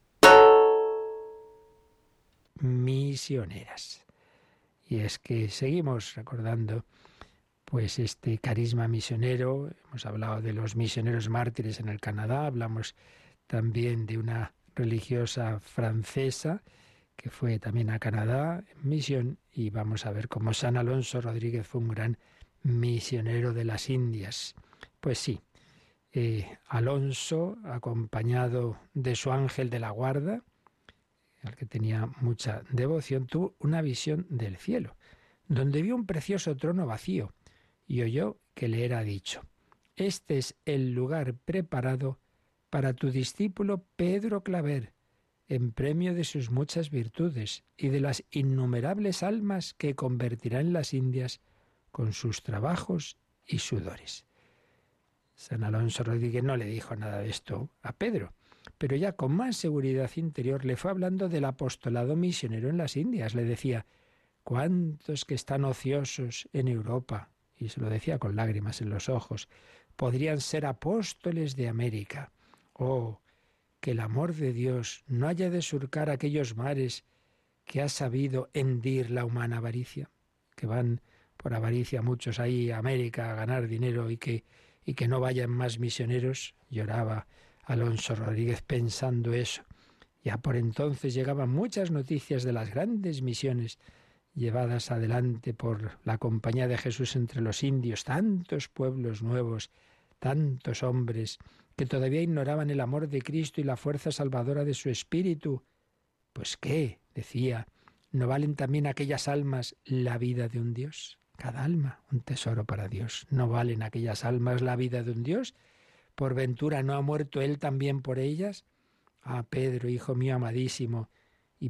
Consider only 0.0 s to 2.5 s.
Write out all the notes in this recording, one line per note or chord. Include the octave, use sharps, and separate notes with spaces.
D#4 F#4 A4 C#5